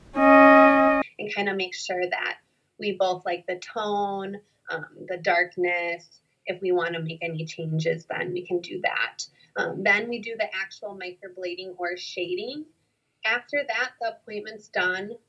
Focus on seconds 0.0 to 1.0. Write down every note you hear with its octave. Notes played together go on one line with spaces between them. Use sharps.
C#4 D#5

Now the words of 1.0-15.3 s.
and kind of make sure that we both like the tone, um, the darkness. If we want to make any changes, then we can do that. Um, then we do the actual microblading or shading. After that, the appointment's done.